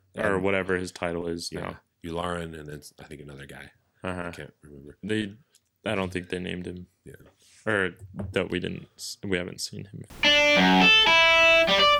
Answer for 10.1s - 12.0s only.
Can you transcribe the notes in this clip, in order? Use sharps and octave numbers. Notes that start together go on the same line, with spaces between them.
D4
F#2
A4
E4
G3
D5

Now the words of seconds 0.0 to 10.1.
or whatever his title is yeah, now. Yularen, and then I think another guy. I Uh-huh. can't remember. They, I don't think they named him. Yeah. Or that we didn't, we haven't seen him.